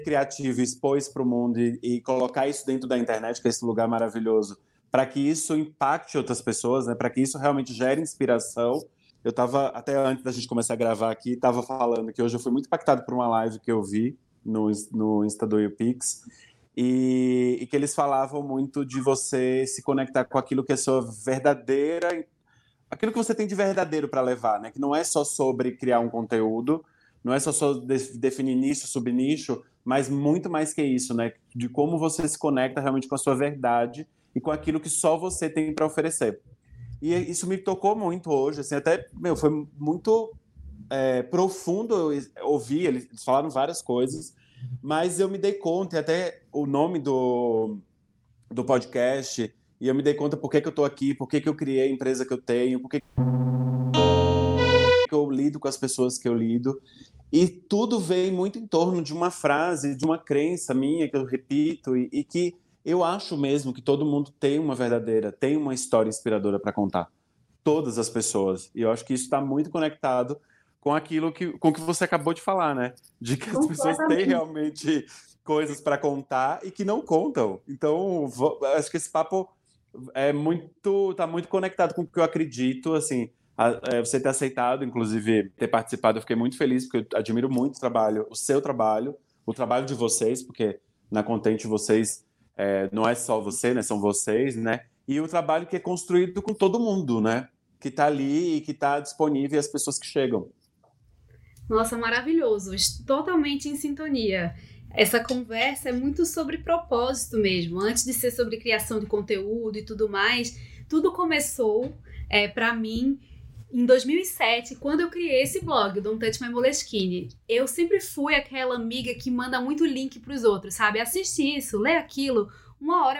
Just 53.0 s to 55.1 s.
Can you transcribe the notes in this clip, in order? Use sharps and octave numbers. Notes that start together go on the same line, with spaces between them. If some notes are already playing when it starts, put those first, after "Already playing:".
C3 B3
F2 D#4
B4